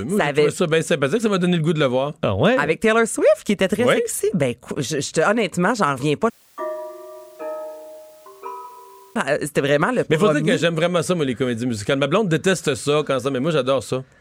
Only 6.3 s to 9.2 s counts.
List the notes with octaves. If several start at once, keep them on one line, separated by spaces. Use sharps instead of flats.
F4 F#4 D#5 E5 D6
D#4 E4 A4 A#4 D#5
G4 C6
G4 A4 A#4 D5 B5 C6